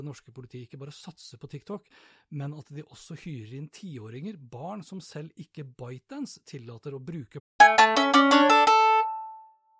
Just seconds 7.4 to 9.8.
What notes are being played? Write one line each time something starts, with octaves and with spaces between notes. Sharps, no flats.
A3 G#5
A3 A5
C#4 E5
C#4 D5
D4 C#5
A4
A4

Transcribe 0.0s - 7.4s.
norske politiet ikke bare satser på TikTok, men at de også hyrer inn tiåringer, barn som selv ikke ByteDance tillater å bruke